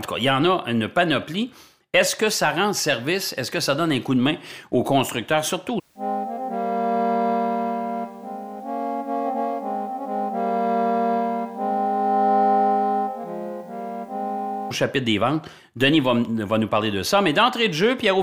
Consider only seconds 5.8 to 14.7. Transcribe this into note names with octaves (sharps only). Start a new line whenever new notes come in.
G#3 C4
A#3
C4
G3 A#3
G#3 C4
A#3 C#4
A#3 C#4
C4
A#3 C#4
G#3 C4
C4
C#4
G#3 C4
G3 A#3
G#3 C4
A#3
F3 G#3
G3 A#3
G#3 C4